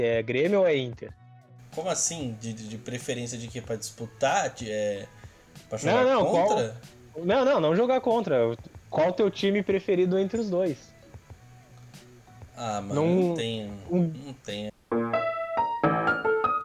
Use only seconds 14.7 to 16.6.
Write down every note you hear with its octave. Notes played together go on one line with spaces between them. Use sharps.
A#2
E5
A#5
A1
F6
A4
D#6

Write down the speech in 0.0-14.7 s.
É Grêmio ou é Inter? Como assim? De, de preferência de que pra disputar? De, é, pra jogar não, não, contra? Qual... Não, não, não jogar contra. Qual o teu time preferido entre os dois? Ah, mano, não, não tem. Não tem.